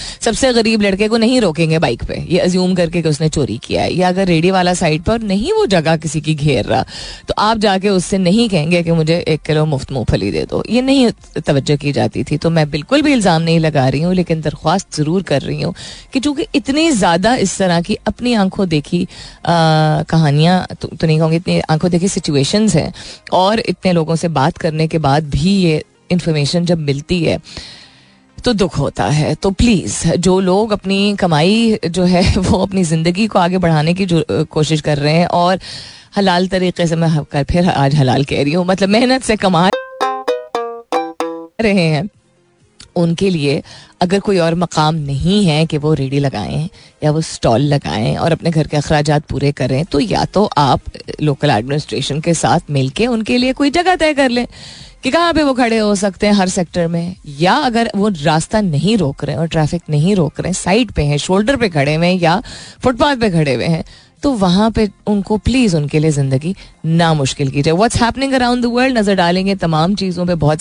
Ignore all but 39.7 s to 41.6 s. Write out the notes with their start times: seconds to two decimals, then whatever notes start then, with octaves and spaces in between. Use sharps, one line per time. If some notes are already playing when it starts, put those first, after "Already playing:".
39.73 C5
40.01 C4 G#4
40.28 B4 D#5
40.55 A#3
40.92 E3 F#4 G5
41.20 E3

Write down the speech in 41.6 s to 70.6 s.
रहे हैं। उनके लिए अगर कोई और मकाम नहीं है कि वो रेडी लगाएँ या वो स्टॉल लगाएँ और अपने घर के अखराज पूरे करें तो या तो आप लोकल एडमिनिस्ट्रेशन के साथ मिलके उनके लिए कोई जगह तय कर लें कि कहाँ पे वो खड़े हो सकते हैं हर सेक्टर में, या अगर वो रास्ता नहीं रोक रहे हैं और ट्रैफ़िक नहीं रोक रहे हैं साइड पे हैं शोल्डर पे खड़े हुए हैं या फुटपाथ पे खड़े हुए हैं तो वहाँ पे उनको प्लीज़ उनके लिए ज़िंदगी ना मुश्किल की जाए। What's happening around the world नज़र डालेंगे तमाम चीज़ों पे, बहुत